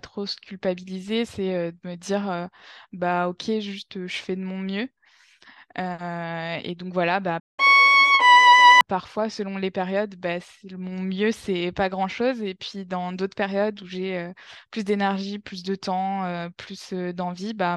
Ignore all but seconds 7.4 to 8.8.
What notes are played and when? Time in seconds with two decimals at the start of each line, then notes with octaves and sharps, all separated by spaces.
7.61 C#6
8.21 B5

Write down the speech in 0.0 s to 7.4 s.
trop se culpabiliser, c'est de me dire, bah ok, juste je fais de mon mieux. et donc voilà, bah